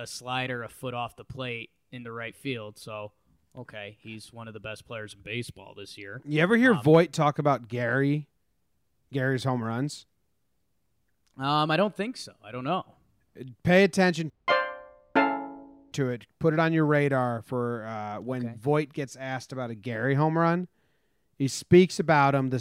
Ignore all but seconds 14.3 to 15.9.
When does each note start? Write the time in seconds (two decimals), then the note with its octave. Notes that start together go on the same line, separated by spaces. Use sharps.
14.48 C5 D5 F5 C6
15.16 C#4 E4 A4 F5 A5